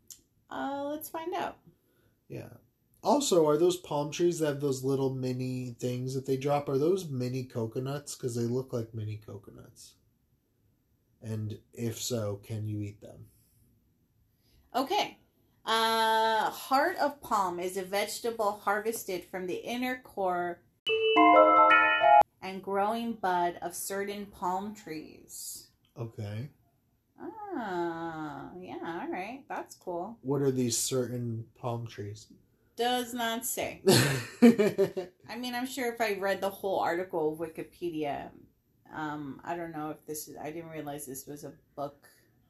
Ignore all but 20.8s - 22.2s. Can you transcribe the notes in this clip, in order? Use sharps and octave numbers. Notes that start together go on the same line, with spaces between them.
A4 E7 F#7
D#4 F5 B5 C6 C7
C5 D#5 E6
A5 E6
F6 A6 A#6 C#7 D#7 F#7
E5 F5 G#5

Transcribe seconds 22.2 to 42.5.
and growing bud of certain palm trees. Okay. Ah, yeah, all right. That's cool. What are these certain palm trees? Does not say. I mean, I'm sure if I read the whole article of Wikipedia, um, I don't know if this is, I didn't realize this was a book,